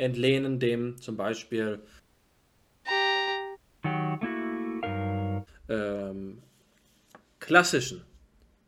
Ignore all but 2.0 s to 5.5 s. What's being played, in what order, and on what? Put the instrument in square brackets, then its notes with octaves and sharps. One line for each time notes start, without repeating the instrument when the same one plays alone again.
[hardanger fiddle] G4 A#5
[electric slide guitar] D#3 F#3 F#4 G4
A3 A#3 E4 F#4
G2 F#3 D#4 A#4 F5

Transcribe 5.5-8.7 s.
ähm, klassischen,